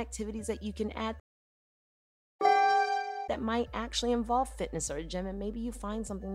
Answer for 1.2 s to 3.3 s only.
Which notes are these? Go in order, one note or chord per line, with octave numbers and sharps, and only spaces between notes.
G#4 F#5 G5